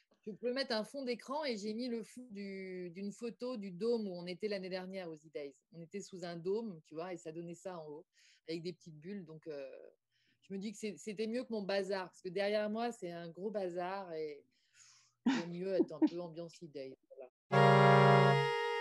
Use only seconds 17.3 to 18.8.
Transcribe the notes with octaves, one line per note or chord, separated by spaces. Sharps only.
C#3 G3 G#4 A#4 C#5 F5